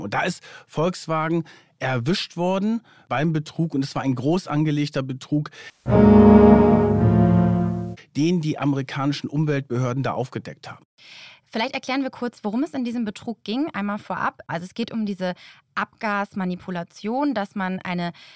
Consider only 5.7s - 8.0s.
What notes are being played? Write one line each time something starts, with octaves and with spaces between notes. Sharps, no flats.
D2 G#2 F#3 G#3 A#3
A2 F3